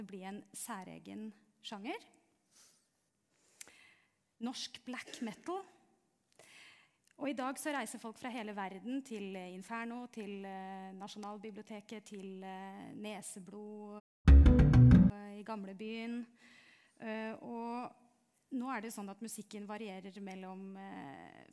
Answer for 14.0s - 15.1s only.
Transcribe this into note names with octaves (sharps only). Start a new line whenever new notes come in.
C#2
D3 B3
D3
B2
F3 G3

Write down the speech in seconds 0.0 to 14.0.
å bli en særegen sjanger. Norsk black metal. Og I dag så reiser folk fra hele verden til Inferno, til eh, Nasjonalbiblioteket, til eh, Neseblod